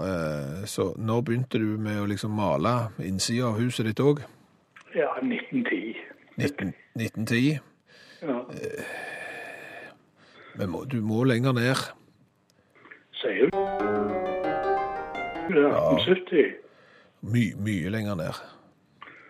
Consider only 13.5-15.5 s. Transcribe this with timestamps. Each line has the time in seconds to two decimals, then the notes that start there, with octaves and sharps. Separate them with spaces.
13.52 G3
13.67 F#5
13.79 G#2
13.95 G2
14.09 F#3
14.26 D5
14.44 D#3
14.63 G4
14.77 C5
14.96 A#4
15.15 F5
15.35 E3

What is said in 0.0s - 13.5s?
Eh, Så når begynte du med å liksom male innsida av huset ditt òg? Ja, 1910. 1910. Ja. Men må, du må lenger ned. Sier